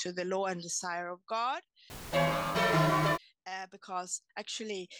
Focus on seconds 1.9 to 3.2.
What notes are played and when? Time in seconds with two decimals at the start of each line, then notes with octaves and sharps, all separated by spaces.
2.12 D#2 C5 C#5
2.27 G2
2.55 F3 A3 A4
2.72 D3 E4
2.89 C3 F#4
3.02 E4 G4 D5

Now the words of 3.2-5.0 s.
uh, because actually